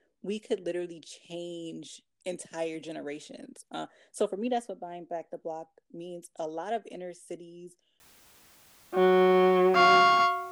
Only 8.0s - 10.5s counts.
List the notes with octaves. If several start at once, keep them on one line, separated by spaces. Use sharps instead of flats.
F#3
F5 C#6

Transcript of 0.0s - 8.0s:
we could literally change entire generations. Uh, so for me that's what buying back the block means. A lot of inner cities